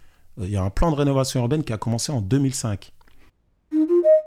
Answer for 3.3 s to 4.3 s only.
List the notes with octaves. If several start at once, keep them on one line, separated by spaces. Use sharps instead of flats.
D#4
F4
D#5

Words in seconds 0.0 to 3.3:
Il y a un plan de rénovation urbaine qui a commencé en 2005,